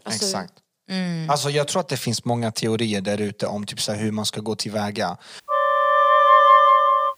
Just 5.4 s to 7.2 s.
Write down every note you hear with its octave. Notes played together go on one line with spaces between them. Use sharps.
C#5 D5 C6 D6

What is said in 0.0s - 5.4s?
Alltså, Exakt. Alltså jag tror att det finns många teorier där ute om typ så hur man ska gå tillväga.